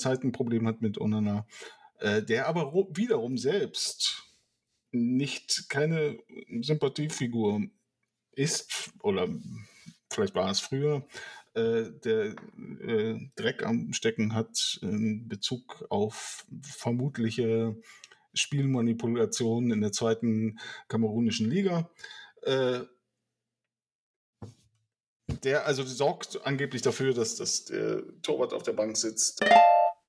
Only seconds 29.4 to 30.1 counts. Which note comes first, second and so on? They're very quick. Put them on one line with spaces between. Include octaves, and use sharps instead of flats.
D5 D#5 F5 A5